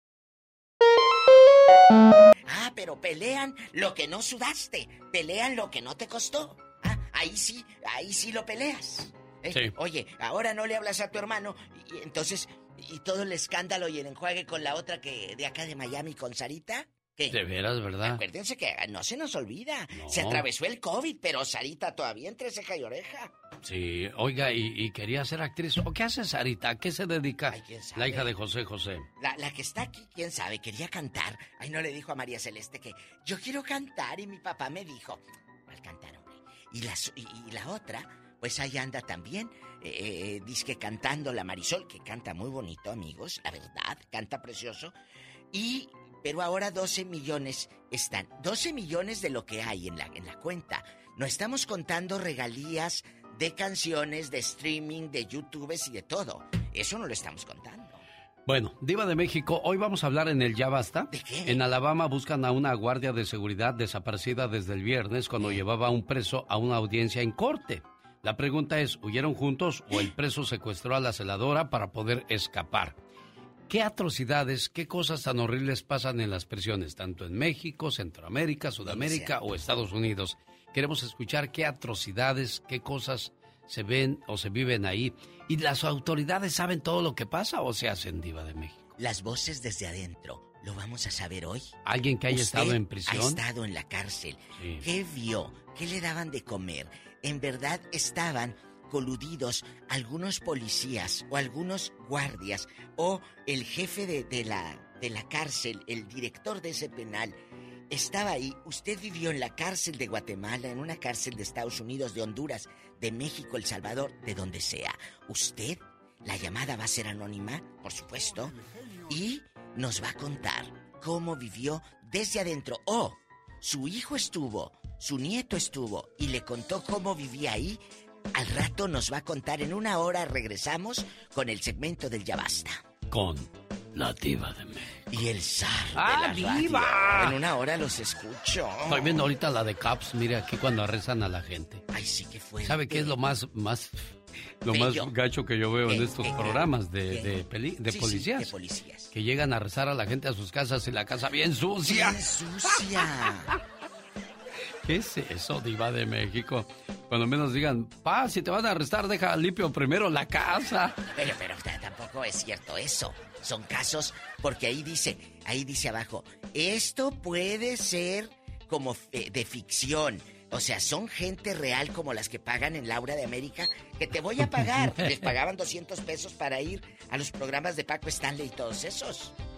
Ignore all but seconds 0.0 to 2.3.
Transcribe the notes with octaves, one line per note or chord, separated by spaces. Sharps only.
A#4
C6
E6
C5
C#5
F#5
A3
D#5